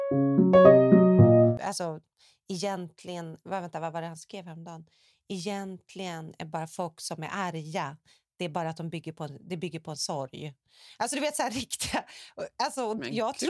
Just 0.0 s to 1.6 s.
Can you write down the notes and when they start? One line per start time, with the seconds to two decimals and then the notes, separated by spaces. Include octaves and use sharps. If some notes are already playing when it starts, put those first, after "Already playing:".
Already playing: C#5
0.11 C#3
0.38 F#3
0.53 C#5
0.64 C3 D#5
0.92 F#3
1.19 A#2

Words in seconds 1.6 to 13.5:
Alltså, egentligen... Vänta, vad var det han skrev häromdagen? Egentligen är bara folk som är arga. Det är bara att de bygger på, det bygger på en sorg. Alltså du vet så här riktiga... Alltså, Men jag gud.